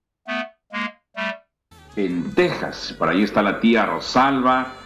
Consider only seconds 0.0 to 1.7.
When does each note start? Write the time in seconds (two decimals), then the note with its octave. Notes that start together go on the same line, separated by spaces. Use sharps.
0.27 A3 B3
0.72 G#3 A#3
1.16 G3 A3